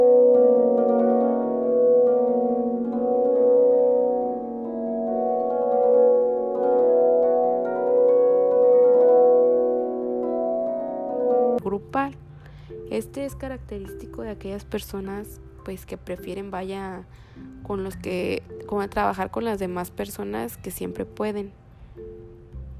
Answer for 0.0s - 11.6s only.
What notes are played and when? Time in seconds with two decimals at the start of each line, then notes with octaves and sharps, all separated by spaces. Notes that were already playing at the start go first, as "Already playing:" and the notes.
Already playing: B2 B3 C#4 D#4
0.13 F#3
0.34 B2 A#3
0.56 F#3
0.77 C#3 A#3
0.88 A#3
0.99 E3 F#4
1.10 D#4
1.20 C#3 C#4
1.42 E3
1.63 B2
1.85 F#3
2.06 B2 A#3
2.27 F#3
2.49 A#2
2.71 F#3
2.85 C#4
2.92 A#2 B3
3.14 F#3
3.25 C#4
3.35 B2 D#4
3.57 F#3
3.71 D#4
3.78 B2 C#4
3.99 F#3
4.21 A#2
4.43 F#3
4.64 A#2 E4
4.86 F#3
5.07 B2 F#4
5.29 F#3
5.40 C#4
5.50 B2 C#4
5.61 B3
5.71 F#3 A#3
5.83 B3
5.93 A#2 C#4
6.14 F#3
6.36 A#2
6.55 F#3 B3
6.63 C#4
6.70 D#4
6.79 C#3 E4
7.01 F#3
7.22 C#3 F#4
7.43 F#3
7.65 C#3 A#4
7.75 B4
7.86 F#3 B4
7.97 B4
8.08 C#3 C#5
8.29 F#3
8.51 B2 B4
8.62 D#4
8.73 F#3 D#4
8.84 C#4
8.94 B2 E4
9.00 F#4
9.08 E4
9.15 F#3
9.36 B2
9.58 F#3
9.80 B2
10.02 F#3
10.23 C#3 E4
10.44 F#3
10.66 C#3 D#4
10.80 C#4
10.88 F#3
11.09 C#3 B3
11.20 B3
11.30 F#3 A#3